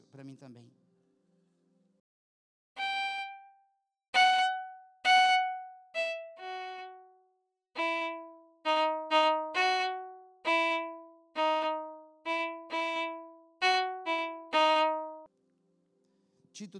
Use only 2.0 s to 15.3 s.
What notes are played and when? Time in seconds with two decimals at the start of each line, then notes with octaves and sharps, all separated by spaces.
2.78 G5
4.14 F#5
5.04 F#5
5.95 E5
6.39 F#4
7.75 E4
8.65 D#4
9.11 D#4
9.55 F#4
10.46 E4
11.36 D#4
12.26 E4
12.71 E4
13.62 F#4
14.06 E4
14.52 D#4